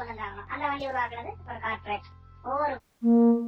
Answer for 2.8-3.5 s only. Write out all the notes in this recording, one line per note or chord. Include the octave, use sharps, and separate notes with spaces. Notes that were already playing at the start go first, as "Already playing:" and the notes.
A#3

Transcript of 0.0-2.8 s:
கொண்டு வந்தாகணும் அந்த வண்டி உருவாக்குறது ஒரு கார்பரேட் ஒவ்வொரு